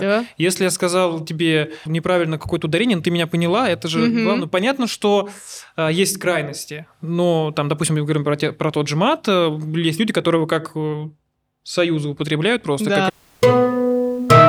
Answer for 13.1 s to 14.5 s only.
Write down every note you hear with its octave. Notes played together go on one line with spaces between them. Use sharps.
B3
D#3 E5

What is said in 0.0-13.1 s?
Да. Если я сказал тебе неправильно какое-то ударение, но ты меня поняла, это же Мгм. главное. Понятно, что а, есть крайности. Но там, допустим, мы говорим про, те- про тот же мат, э, есть люди, которые как э, союзы употребляют просто, Да, как